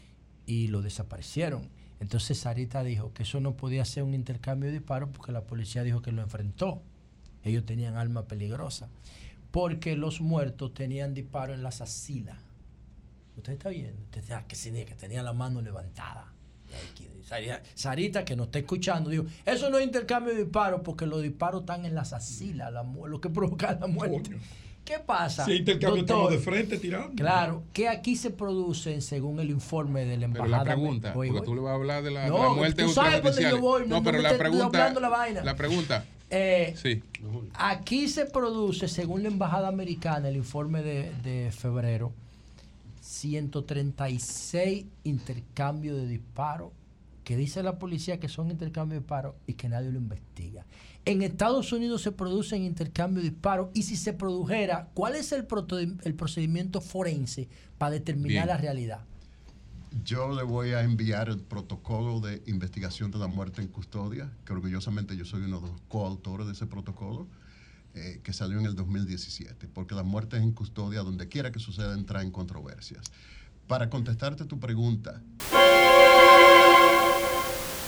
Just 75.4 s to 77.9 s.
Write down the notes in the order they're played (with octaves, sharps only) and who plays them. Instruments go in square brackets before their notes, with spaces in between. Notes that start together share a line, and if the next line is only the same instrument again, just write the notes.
[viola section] F4 C5 C#5 G5 C6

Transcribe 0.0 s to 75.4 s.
y lo desaparecieron. Entonces Sarita dijo que eso no podía ser un intercambio de disparos porque la policía dijo que lo enfrentó. Ellos tenían arma peligrosa. Porque los muertos tenían disparos en las axilas. ¿Usted está viendo? Usted que tenía la mano levantada. Sarita, Sarita, que nos está escuchando, dijo, eso no es intercambio de disparos porque los disparos están en las axilas, la mu- lo que provoca la muerte. ¿Qué pasa? Si intercambio, doctor? estamos de frente tirando. Claro, que aquí se producen según el informe de la Pero embajada. la pregunta, Voy, porque voy. tú le vas a hablar de la, de No, la muerte tú sabes dónde yo voy, no- No, pero me la pregunta, doblando la vaina. la pregunta, Eh, sí. Aquí se produce, según la embajada americana, el informe de, de febrero, 136 intercambios de disparos que dice la policía que son intercambios de disparos y que nadie lo investiga. En Estados Unidos se producen intercambios de disparos y si se produjera, ¿cuál es el, procedimiento forense para determinar Bien. la realidad? Yo le voy a enviar el protocolo de investigación de la muerte en custodia, que orgullosamente yo soy uno de los coautores de ese protocolo, eh, que salió en el 2017, porque las muertes en custodia, donde quiera que sucedan, traen controversias. Para contestarte tu pregunta,